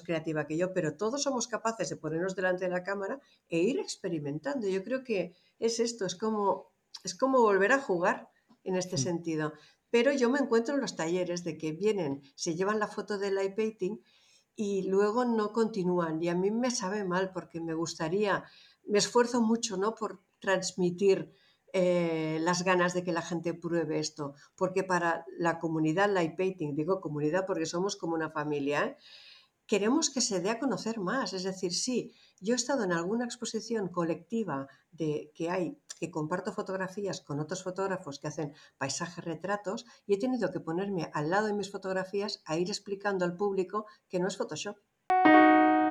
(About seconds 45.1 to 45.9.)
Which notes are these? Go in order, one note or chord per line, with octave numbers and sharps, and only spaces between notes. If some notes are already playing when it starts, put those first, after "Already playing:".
Already playing: F#4
D#4
F#4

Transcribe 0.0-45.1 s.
creativa que yo, pero todos somos capaces de ponernos delante de la cámara e ir experimentando. Yo creo que es esto, es como, es como volver a jugar en este mm. sentido. Pero yo me encuentro en los talleres de que vienen, se llevan la foto del light painting y luego no continúan. Y a mí me sabe mal porque me gustaría, me esfuerzo mucho ¿no? por transmitir eh, las ganas de que la gente pruebe esto, porque para la comunidad Light Painting, digo comunidad porque somos como una familia, ¿eh? queremos que se dé a conocer más. Es decir, sí, yo he estado en alguna exposición colectiva de que hay, que comparto fotografías con otros fotógrafos que hacen paisajes, retratos, y he tenido que ponerme al lado de mis fotografías a ir explicando al público que no es Photoshop,